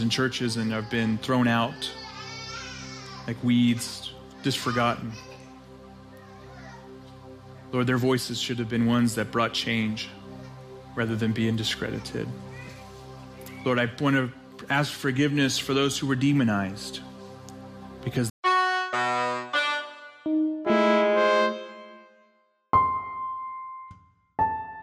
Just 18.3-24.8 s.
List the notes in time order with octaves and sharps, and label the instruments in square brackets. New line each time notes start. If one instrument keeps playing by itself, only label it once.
[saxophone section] F#4
B2
D4
[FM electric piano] D#4
[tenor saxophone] G#3 [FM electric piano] A3 F4 [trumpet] E4
[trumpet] C5
[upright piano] C6
A5